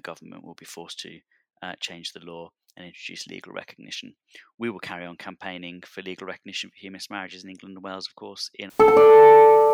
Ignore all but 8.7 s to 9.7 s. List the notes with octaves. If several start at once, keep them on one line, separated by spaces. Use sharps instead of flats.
A4
A5
D5